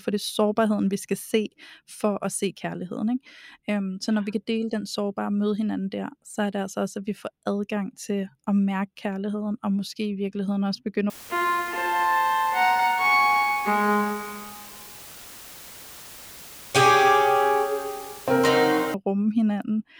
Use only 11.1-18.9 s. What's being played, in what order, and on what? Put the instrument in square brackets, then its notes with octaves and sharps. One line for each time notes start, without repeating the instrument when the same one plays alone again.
[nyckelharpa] F4
C5 A5
F#5 A#5
G#5 C#6
G#3
[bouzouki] C#4 G4 G#4
[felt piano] C4 A#4
[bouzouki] F#3 D#4 C5